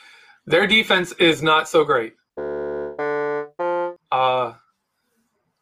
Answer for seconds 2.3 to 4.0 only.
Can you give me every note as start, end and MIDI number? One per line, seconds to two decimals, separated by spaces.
2.37 2.91 38
2.98 3.40 50
3.59 3.86 53